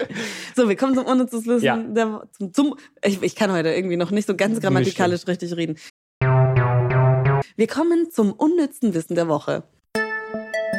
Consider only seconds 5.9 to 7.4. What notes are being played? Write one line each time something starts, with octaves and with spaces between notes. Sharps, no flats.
C3
B2
C3
C#3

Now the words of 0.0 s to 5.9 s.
so, wir kommen zum unnützes Wissen. Ja. Der, zum, zum, ich, ich kann heute irgendwie noch nicht so ganz grammatikalisch richtig reden.